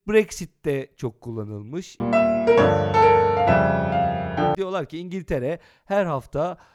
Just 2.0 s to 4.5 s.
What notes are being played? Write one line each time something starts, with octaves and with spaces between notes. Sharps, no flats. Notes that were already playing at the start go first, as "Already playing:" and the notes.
Already playing: A#2 G3
E5
A#4
G2 D3 F3 C#5
A4
A#4
F5
F2 C#3 G3 E5
F5
D3 F3 G5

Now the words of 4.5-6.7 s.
Diyorlar ki İngiltere her hafta